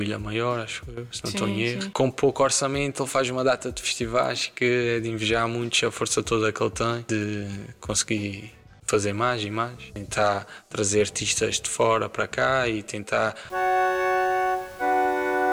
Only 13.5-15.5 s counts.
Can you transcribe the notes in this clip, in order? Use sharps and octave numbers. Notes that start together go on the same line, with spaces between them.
F#4 C#5 F#5 A5
D4 F#4 B4 F#5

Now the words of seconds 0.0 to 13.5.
Ilha Maior, acho eu, se não estou em erro. Com pouco orçamento ele faz uma data de festivais que é de invejar muito a força toda que ele tem de conseguir fazer mais e mais, tentar trazer artistas de fora para cá e tentar